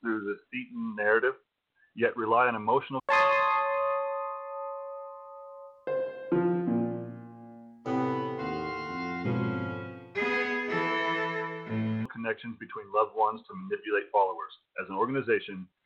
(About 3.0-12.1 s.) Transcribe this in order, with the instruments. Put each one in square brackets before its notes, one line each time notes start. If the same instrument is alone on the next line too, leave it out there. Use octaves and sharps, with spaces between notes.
[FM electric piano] C#5 A5 C6 D#6
[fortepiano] C5
F3
A#2
[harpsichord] A2 [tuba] C3 [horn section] E3 B3
[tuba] D#2 [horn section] F#4 F5 C6
[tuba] F2
[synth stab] G#2 B2 [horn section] F3 B3 C#4
[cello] B3 G#4
E3 A4
A2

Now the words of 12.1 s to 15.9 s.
connections between loved ones to manipulate followers. As an organization,